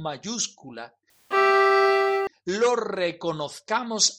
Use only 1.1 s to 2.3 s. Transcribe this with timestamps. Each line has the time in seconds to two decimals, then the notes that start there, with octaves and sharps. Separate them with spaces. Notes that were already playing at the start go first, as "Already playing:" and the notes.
1.31 G4 E5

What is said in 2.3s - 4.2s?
lo reconozcamos